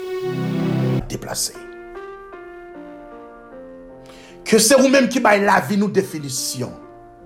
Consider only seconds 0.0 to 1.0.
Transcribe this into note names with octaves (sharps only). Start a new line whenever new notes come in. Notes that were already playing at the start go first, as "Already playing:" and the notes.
Already playing: F#4
C3 E3 G3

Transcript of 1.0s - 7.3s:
déplacer. Que c'est vous-même qui baille la vie nous.